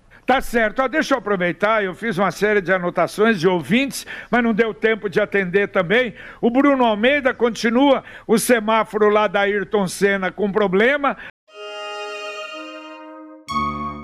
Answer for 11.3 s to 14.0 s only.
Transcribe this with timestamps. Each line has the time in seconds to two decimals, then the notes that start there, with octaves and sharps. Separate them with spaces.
11.52 G#4 D#5 F6
12.52 D#4 C5
13.48 D2 F5 C#6 D#6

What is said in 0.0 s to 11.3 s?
Tá certo. Ó, deixa eu aproveitar, eu fiz uma série de anotações de ouvintes, mas não deu tempo de atender também. O Bruno Almeida continua o semáforo lá da Ayrton Senna com problema.